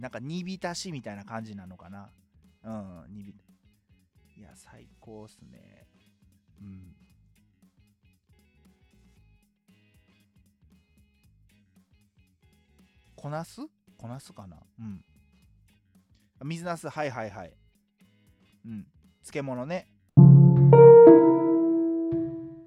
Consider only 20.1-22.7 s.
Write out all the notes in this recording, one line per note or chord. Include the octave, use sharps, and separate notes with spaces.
C#3 F3
A#4
E4